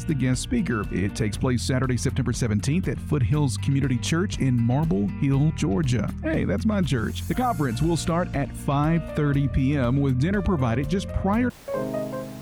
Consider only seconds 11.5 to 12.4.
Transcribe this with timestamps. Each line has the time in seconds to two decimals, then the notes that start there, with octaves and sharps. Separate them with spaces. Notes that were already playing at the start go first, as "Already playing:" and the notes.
11.68 C#5
11.73 C3 D#3 G#3 C5
11.94 D#5
12.13 C5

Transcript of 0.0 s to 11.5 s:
the guest speaker. It takes place Saturday, September 17th at Foothills Community Church in Marble Hill, Georgia. Hey, that's my church. The conference will start at 5:30 p.m. with dinner provided just prior